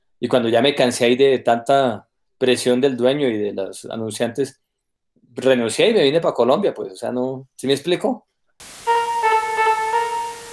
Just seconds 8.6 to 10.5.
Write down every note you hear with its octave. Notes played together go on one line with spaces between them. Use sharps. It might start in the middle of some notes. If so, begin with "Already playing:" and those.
A#4
A4
A4
A#4